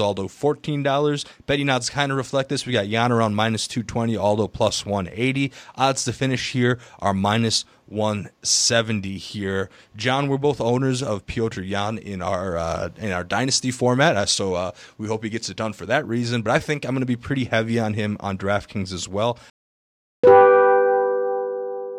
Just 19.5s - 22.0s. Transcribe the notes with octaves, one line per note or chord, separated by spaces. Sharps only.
G4 B4